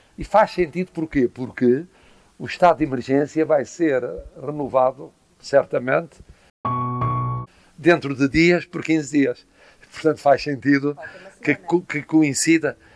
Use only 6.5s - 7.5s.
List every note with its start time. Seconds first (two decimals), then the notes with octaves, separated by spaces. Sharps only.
6.65 B2 C#6
7.01 B1 C#6